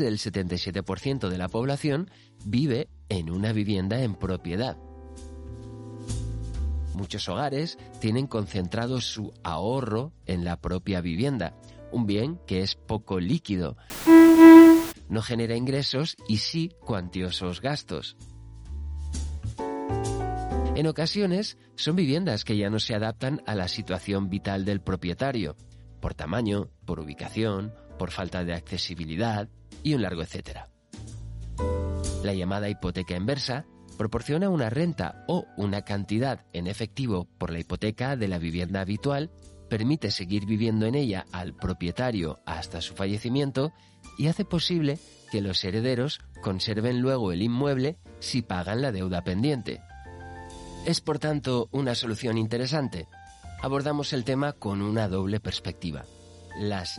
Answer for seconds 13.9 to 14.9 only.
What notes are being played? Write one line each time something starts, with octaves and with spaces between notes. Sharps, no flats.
E4
E4